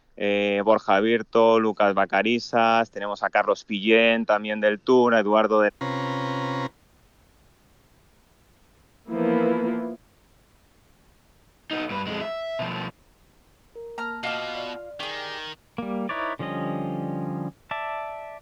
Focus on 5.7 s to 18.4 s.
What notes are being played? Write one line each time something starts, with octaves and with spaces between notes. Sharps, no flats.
C3 C#4 F4 B4 A#5
E3 F3 A#3 B3 E4
B3 D#4
G2 B4
F2 G#3
E5
B2 F3
A#4
A#3 A5 A#5 F6
B2 F4 D#5 F5 D6
D5
D#3 G4 G#4
G3 A#3
D#4 E4 B4 C#5 D5
D3 F3 G3 C#4 D#5
D5 E5 A5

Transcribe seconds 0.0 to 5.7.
eh, Borja Virto, Lucas Bacarisas, tenemos a Carlos Pillén también del Tour, a Eduardo de